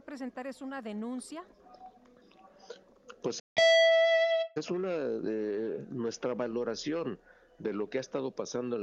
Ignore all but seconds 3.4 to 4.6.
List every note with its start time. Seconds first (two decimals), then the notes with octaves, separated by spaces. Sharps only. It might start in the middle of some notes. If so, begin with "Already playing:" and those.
3.58 E5